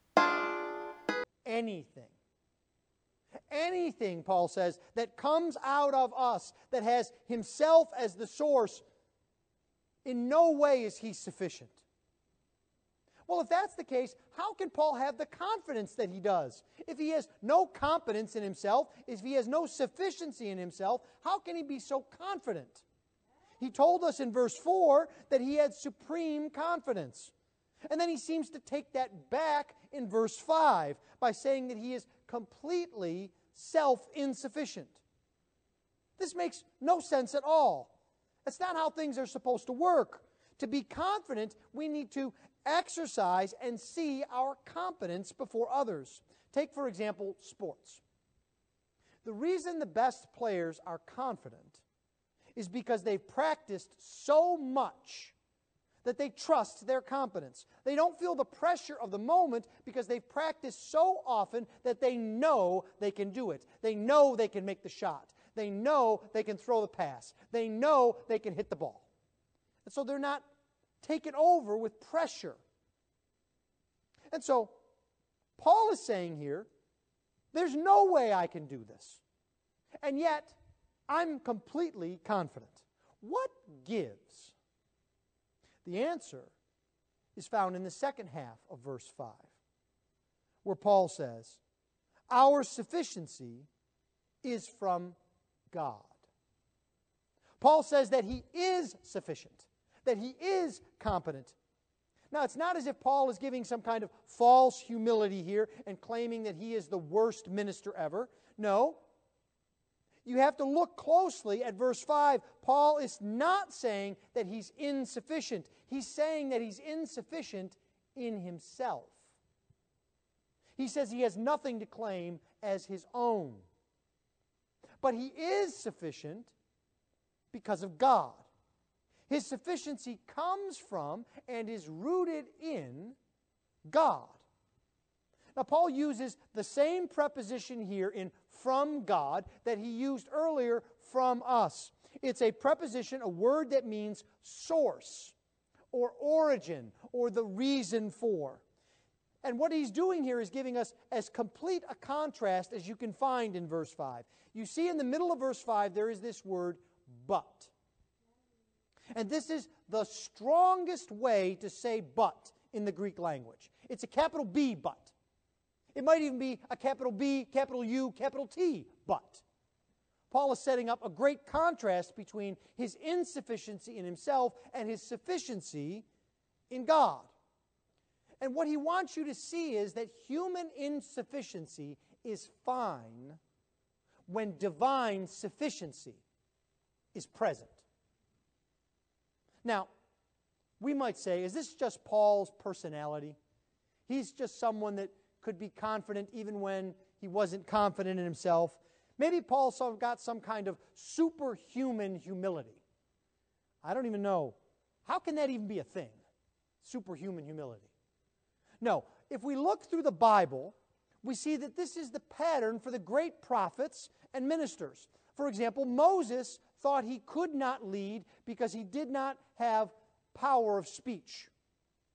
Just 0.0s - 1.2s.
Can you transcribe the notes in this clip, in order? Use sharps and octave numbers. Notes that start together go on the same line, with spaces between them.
D4 F4 G#4
G#4 B4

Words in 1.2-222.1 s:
anything. Anything, Paul says, that comes out of us, that has himself as the source, in no way is he sufficient. Well, if that's the case, how can Paul have the confidence that he does? If he has no confidence in himself, if he has no sufficiency in himself, how can he be so confident? He told us in verse 4 that he had supreme confidence. And then he seems to take that back in verse 5 by saying that he is completely self insufficient. This makes no sense at all. That's not how things are supposed to work. To be confident, we need to exercise and see our competence before others. Take, for example, sports. The reason the best players are confident is because they've practiced so much that they trust their competence. They don't feel the pressure of the moment because they've practiced so often that they know they can do it. They know they can make the shot. They know they can throw the pass. They know they can hit the ball. And so they're not taken over with pressure. And so, Paul is saying here, there's no way I can do this. And yet, I'm completely confident. What gives? The answer is found in the second half of verse 5, where Paul says, Our sufficiency is from God. Paul says that he is sufficient that he is competent. Now, it's not as if Paul is giving some kind of false humility here and claiming that he is the worst minister ever. No. You have to look closely at verse 5. Paul is not saying that he's insufficient, he's saying that he's insufficient in himself. He says he has nothing to claim as his own. But he is sufficient because of God. His sufficiency comes from and is rooted in God. Now, Paul uses the same preposition here in from God that he used earlier from us. It's a preposition, a word that means source or origin or the reason for. And what he's doing here is giving us as complete a contrast as you can find in verse 5. You see in the middle of verse 5, there is this word, but. And this is the strongest way to say but in the Greek language. It's a capital B but. It might even be a capital B, capital U, capital T, but. Paul is setting up a great contrast between his insufficiency in himself and his sufficiency in God. And what he wants you to see is that human insufficiency is fine when divine sufficiency is present. Now, we might say, is this just Paul's personality? He's just someone that could be confident even when he wasn't confident in himself. Maybe Paul got some kind of superhuman humility. I don't even know. How can that even be a thing? Superhuman humility. No, if we look through the Bible, we see that this is the pattern for the great prophets and ministers. For example, Moses thought he could not lead because he did not have power of speech.